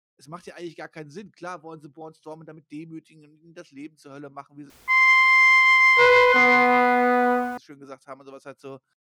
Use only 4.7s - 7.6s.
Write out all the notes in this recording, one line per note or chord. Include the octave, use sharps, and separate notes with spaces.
C6
B4
B3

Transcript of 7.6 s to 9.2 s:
es schön gesagt haben und sowas halt so.